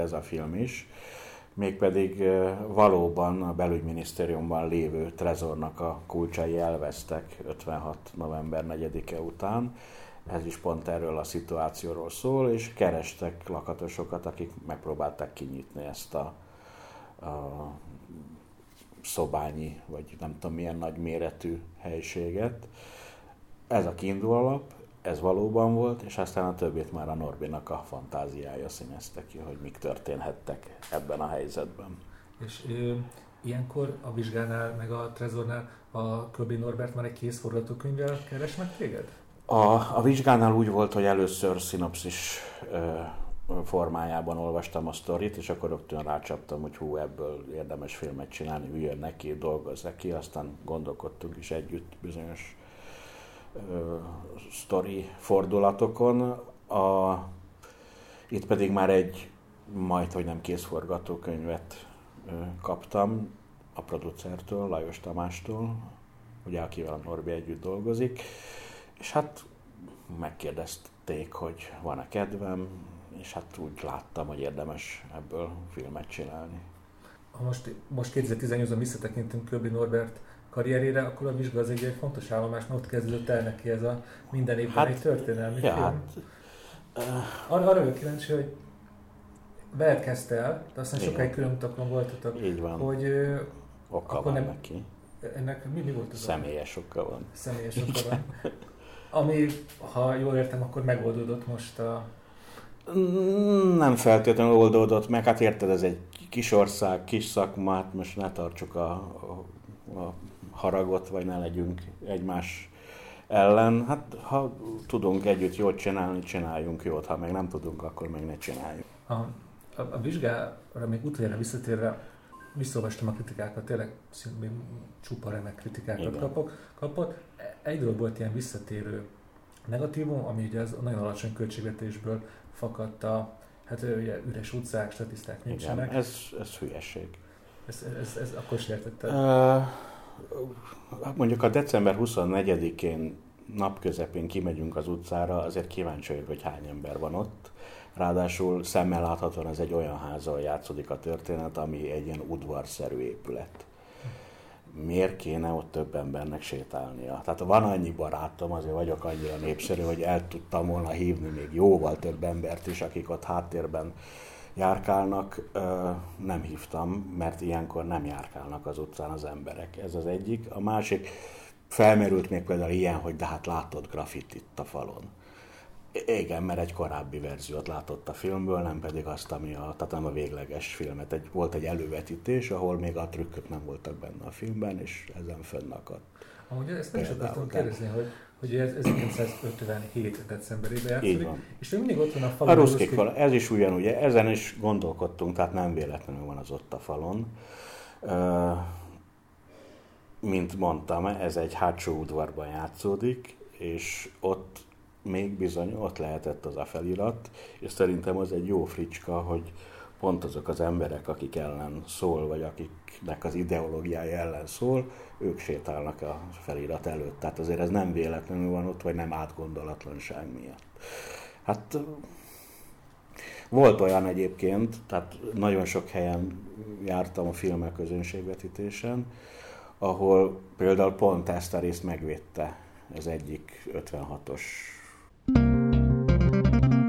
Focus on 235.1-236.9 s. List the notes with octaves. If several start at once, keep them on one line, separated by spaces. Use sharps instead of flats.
C4
C2 A#3
C3
C2
C3
C2 F3
F3
C3
G3
C2 G3
A#3
C3 C4
A#3